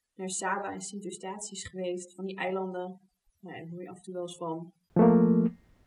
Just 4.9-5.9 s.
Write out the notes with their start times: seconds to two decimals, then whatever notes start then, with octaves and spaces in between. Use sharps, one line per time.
4.96 F3
4.99 A3
5.02 A#3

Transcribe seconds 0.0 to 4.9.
naar Saba en Sint Eustatius geweest. Van die eilanden. Nou, daar hoor je af en toe wel eens van.